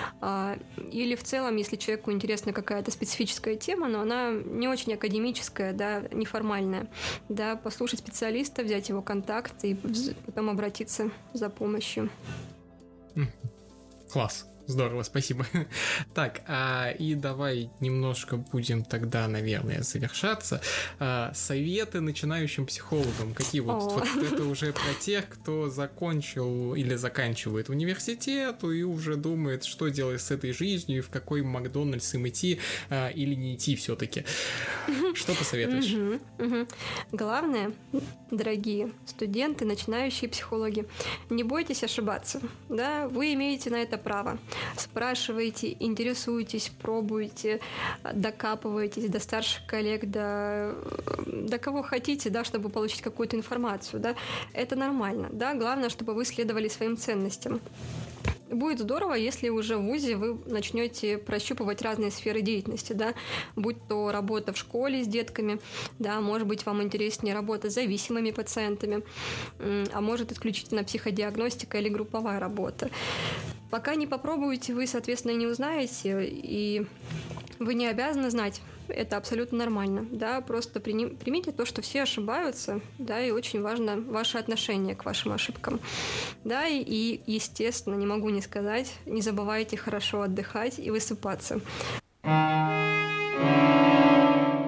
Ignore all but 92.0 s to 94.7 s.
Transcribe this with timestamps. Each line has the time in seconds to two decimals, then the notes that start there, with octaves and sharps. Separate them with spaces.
92.24 D#3
92.67 G#4
93.37 D3 E3 C#4